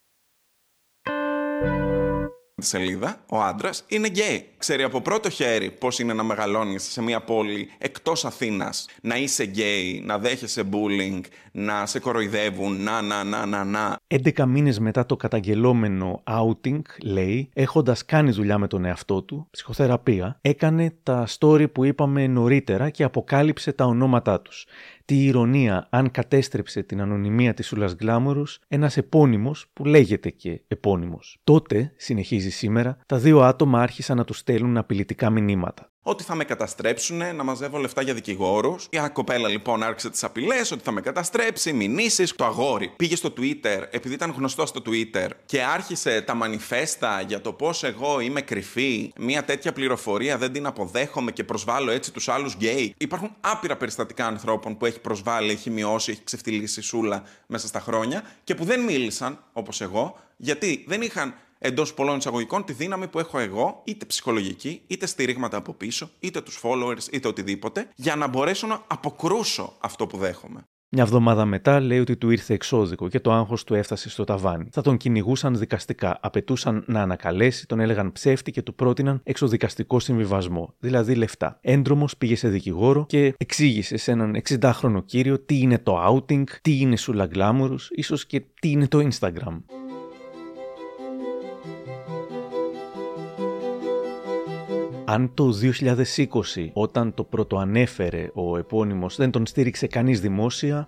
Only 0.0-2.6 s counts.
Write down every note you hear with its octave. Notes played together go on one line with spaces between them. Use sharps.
D4 C5
D1 C#3 F#3 B4